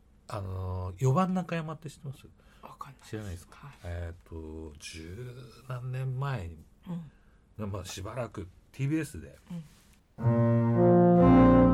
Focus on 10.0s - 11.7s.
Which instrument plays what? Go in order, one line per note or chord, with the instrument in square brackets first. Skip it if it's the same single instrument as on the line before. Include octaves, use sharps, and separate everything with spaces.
[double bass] A#2
[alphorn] F3
[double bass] A#1 C4